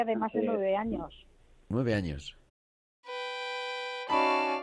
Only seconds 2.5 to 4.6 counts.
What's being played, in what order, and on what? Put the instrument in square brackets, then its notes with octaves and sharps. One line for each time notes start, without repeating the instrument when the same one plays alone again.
[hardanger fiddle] B4 G5
[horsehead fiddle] C#4 F#4 [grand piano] D#4 B5 F#7 [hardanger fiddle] D5 F5 [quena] A5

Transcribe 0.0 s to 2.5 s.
de más de nueve años. Nueve años